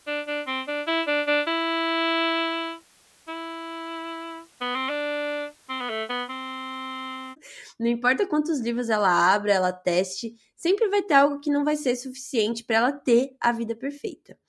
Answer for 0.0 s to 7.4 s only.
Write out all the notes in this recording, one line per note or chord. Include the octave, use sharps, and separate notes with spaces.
D4
D4
C4
D4
E4
D4
D4
E4
E4
B3
C4
D4
C4
B3
A3
B3
C4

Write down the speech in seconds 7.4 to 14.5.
não importa quantos livros ela abra, ela teste, sempre vai ter algo que não vai ser suficiente para ela ter a vida perfeita.